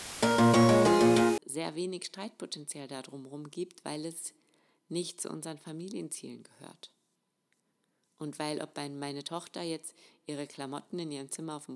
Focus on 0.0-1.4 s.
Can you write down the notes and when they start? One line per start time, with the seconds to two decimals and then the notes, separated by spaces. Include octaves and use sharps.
0.22 A#2 A#4
0.38 A#2
0.54 A#2 C#5
0.69 G#3
0.85 F3 G#4
1.01 A#2
1.16 A#2